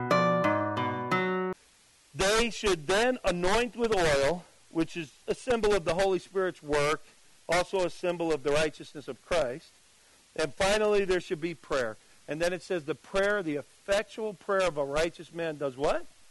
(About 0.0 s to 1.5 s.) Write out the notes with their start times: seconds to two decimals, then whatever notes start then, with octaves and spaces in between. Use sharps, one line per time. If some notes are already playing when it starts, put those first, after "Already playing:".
Already playing: B2
0.11 F3 D5
0.44 G#2
0.77 B2
1.11 F#3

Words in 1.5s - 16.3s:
They should then anoint with oil, which is a symbol of the Holy Spirit's work, also a symbol of the righteousness of Christ. And finally, there should be prayer. And then it says, the prayer, the effectual prayer of a righteous man does what?